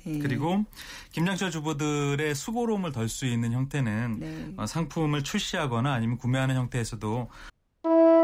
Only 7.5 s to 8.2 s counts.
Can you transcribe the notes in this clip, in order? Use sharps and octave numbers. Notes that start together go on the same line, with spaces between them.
E4